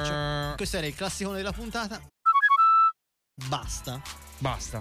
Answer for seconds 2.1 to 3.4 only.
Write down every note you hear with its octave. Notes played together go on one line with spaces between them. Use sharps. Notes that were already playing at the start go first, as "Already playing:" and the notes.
E6
C#6
G#6
C#6
E6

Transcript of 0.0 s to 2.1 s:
Eh. Questo era il classicone della puntata.